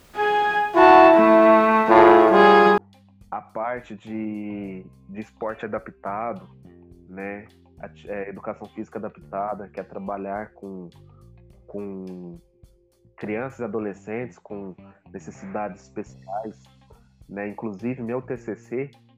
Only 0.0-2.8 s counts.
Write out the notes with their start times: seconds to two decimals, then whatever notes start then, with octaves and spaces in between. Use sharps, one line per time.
0.16 G#4 G#5
0.75 E4 F#4 A5
1.14 A3
1.90 A2 F4 G#4
2.31 G3 F4 G#4